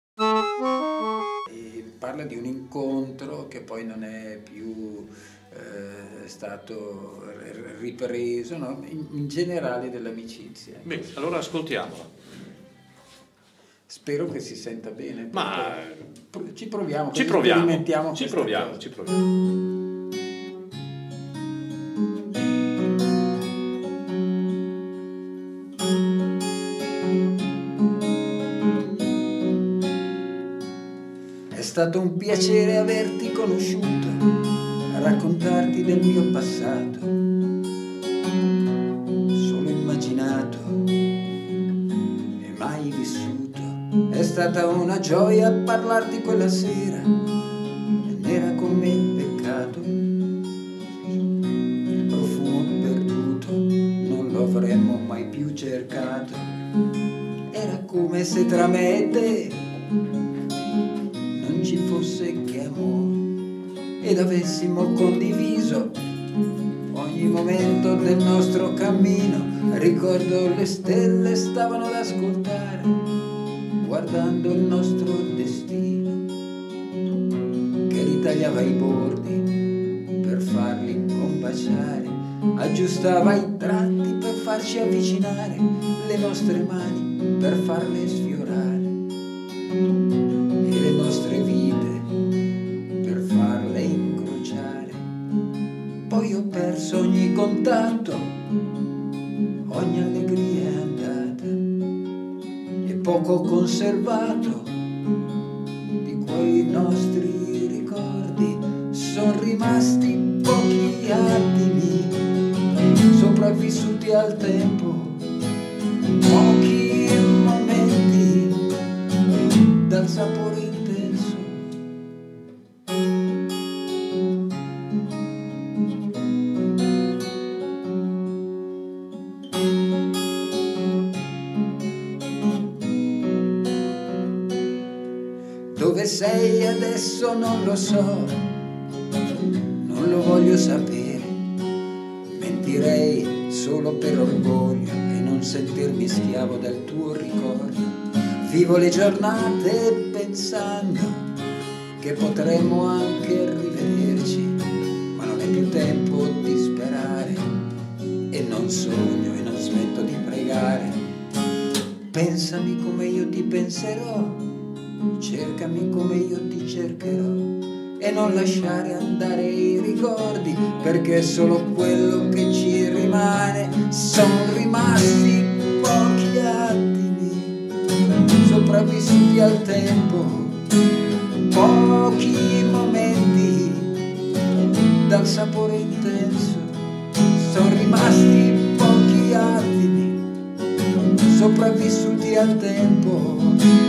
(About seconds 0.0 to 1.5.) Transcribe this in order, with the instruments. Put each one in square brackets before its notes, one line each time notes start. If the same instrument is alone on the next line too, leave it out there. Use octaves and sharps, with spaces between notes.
[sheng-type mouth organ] A3 E6
E6
G#4
C4 C#6
D#4
A3
G#4